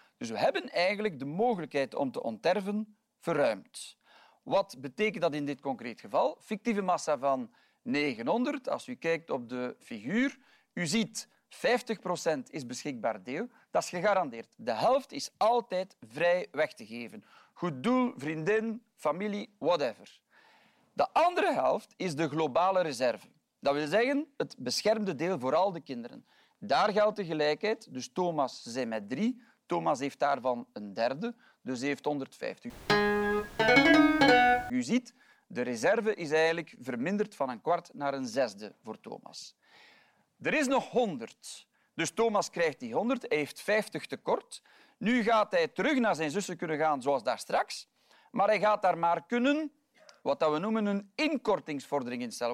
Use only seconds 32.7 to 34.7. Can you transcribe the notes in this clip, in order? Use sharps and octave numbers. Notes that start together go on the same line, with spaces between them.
G#3
A3
B3
C#4
E4
D#4
C#4
B3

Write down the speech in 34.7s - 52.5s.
U ziet, de reserve is eigenlijk verminderd van een kwart naar een zesde voor Thomas. Er is nog 100. Dus Thomas krijgt die 100, hij heeft 50 tekort. Nu gaat hij terug naar zijn zussen kunnen gaan, zoals daar straks. Maar hij gaat daar maar kunnen wat dat we noemen een inkortingsvordering instellen.